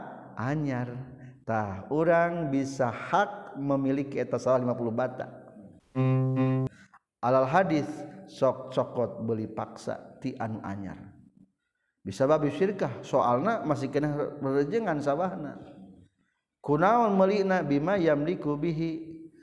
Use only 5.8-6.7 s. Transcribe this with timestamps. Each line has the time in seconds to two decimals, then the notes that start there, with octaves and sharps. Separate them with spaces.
5.96 C3
6.36 C3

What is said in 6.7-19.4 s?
Alal hadis sok cokot beli paksa ti anu anyar. Bisa babi syirkah? Soalna masih kena rejengan sawahna. Kunaon melina bima yamliku bihi?